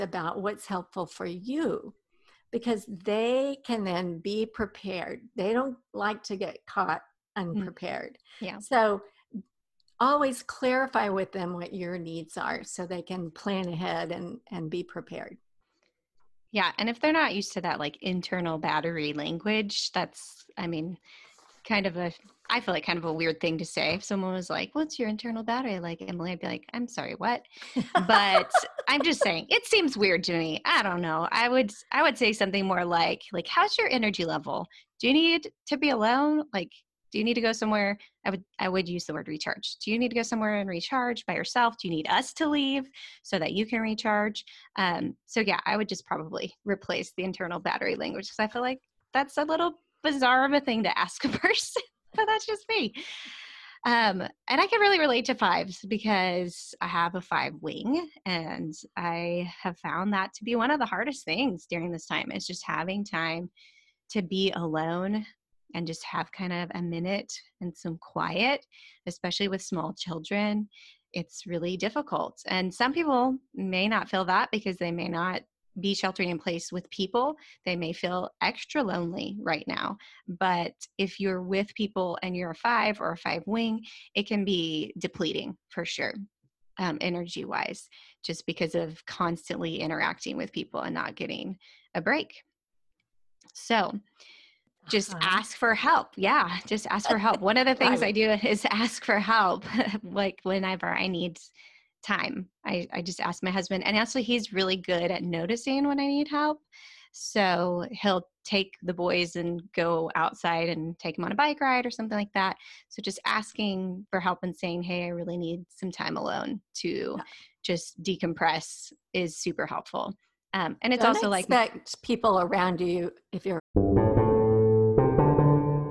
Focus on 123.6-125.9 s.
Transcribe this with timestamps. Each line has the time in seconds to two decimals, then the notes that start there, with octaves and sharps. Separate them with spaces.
123.76 G2
123.96 A2
124.17 A2
124.98 C3
125.18 D3
125.38 D3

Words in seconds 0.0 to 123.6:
about what's helpful for you because they can then be prepared. They don't like to get caught mm. unprepared. Yeah. So always clarify with them what your needs are so they can plan ahead and, and be prepared. Yeah. And if they're not used to that like internal battery language, that's, I mean, kind of a I feel like kind of a weird thing to say. If someone was like, "What's your internal battery like?" Emily, I'd be like, "I'm sorry, what?" But I'm just saying, it seems weird to me. I don't know. I would I would say something more like, "Like, how's your energy level? Do you need to be alone? Like, do you need to go somewhere? I would I would use the word recharge. Do you need to go somewhere and recharge by yourself? Do you need us to leave so that you can recharge? Um, so yeah, I would just probably replace the internal battery language because I feel like that's a little bizarre of a thing to ask a person, but that's just me. Um, and I can really relate to fives because I have a five wing, and I have found that to be one of the hardest things during this time is just having time to be alone and just have kind of a minute and some quiet, especially with small children. It's really difficult. And some people may not feel that because they may not be sheltering in place with people, they may feel extra lonely right now. But if you're with people and you're a five or a five wing, it can be depleting for sure, um, energy wise, just because of constantly interacting with people and not getting a break. So, just uh-huh. ask for help. Yeah, just ask for help. One of the things I do is ask for help, like whenever I need time. I, I just ask my husband, and actually, he's really good at noticing when I need help. So he'll take the boys and go outside and take them on a bike ride or something like that. So just asking for help and saying, hey, I really need some time alone to just decompress is super helpful. Um, and it's don't also like expect people around you if you're